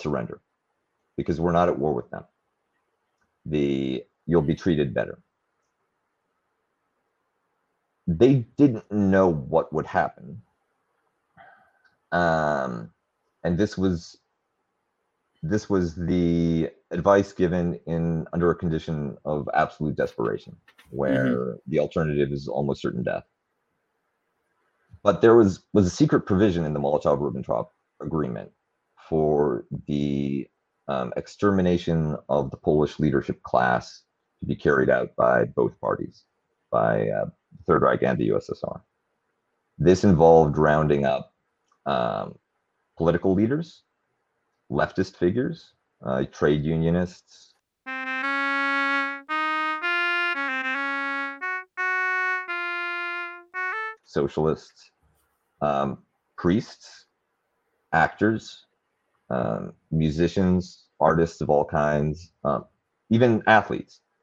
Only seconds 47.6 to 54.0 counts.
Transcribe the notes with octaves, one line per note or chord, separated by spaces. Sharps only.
C4
C4
C#4
D#4
F4
C#4
C4
C4
C#4
F#4
F#4
F4
F#4
A4